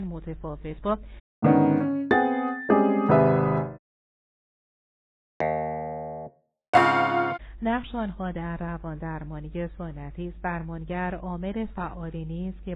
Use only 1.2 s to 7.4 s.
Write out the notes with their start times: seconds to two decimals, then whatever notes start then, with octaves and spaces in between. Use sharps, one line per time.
1.42 G#2 D3 D#3 B3 C#4
1.80 C#4
2.11 B3 C4 G#4 F#5 G5 A6
2.69 G3 G#3 C4 C#4 G4 G#4
3.09 G#1 C3 G#4 B4 E5
5.40 D#2
6.73 G#2 C#3 C4 F4 F5 F#5